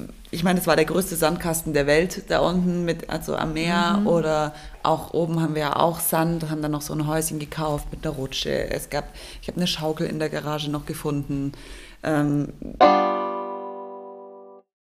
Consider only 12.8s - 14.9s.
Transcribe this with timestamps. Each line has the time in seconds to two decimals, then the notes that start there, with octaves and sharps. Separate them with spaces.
12.81 G3 B3 D4 F4 F#5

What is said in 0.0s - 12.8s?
ich meine, es war der größte Sandkasten der Welt da unten mit, also am Meer oder auch oben haben wir ja auch Sand, haben dann noch so ein Häuschen gekauft mit einer Rutsche. Es gab, ich habe eine Schaukel in der Garage noch gefunden. Ähm,